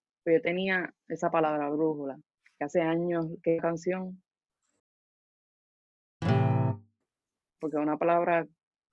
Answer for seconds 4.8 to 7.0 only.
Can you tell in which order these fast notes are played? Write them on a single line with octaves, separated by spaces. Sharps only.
E3 A2 C3